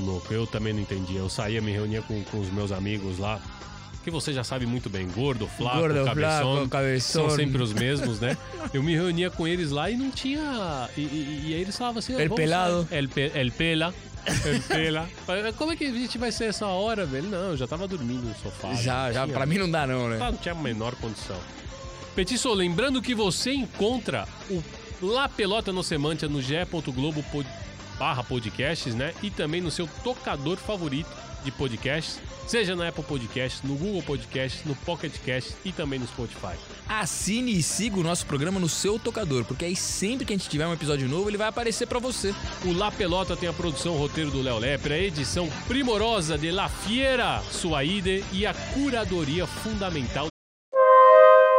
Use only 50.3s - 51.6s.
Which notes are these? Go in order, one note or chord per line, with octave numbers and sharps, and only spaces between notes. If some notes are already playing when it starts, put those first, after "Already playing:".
C5 D#5